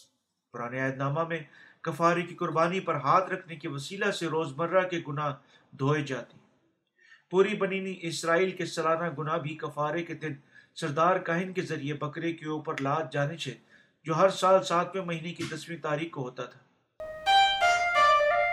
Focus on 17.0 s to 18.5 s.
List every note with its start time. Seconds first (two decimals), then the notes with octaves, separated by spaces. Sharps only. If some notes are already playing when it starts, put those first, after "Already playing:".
Already playing: D#5
17.27 G5
17.61 D#5 F5
17.79 F5
17.96 D5 D#5
18.08 D#5
18.20 D5
18.31 F5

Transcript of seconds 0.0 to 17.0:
پرانے عہد نامہ میں کفارے کی قربانی پر ہاتھ رکھنے کے وسیلہ سے روزمرہ کے گناہ دھوئے جاتے ہیں۔ پوری بنی اسرائیل کے سالانہ گناہ بھی کفارے کے دن سردار کاہن کے ذریعے بکرے کے اوپر لاد جانے سے جو ہر سال ساتویں مہینے کی دسویں تاریخ کو ہوتا تھا۔